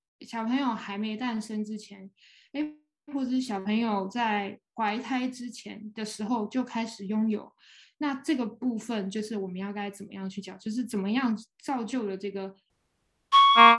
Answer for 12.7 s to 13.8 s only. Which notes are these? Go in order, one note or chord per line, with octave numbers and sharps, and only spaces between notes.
C#6
A#3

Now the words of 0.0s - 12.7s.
小朋友还没诞生之前，哎，或者是小朋友在怀胎之前的时候就开始拥有，那这个部分就是我们要该怎么样去讲，就是怎么样造就了这个